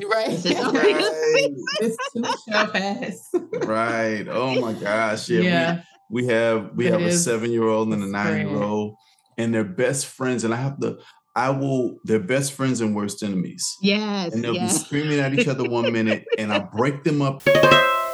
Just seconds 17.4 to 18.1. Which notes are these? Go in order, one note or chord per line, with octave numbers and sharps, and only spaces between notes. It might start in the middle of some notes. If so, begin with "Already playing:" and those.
C#5
D#5
C5
E5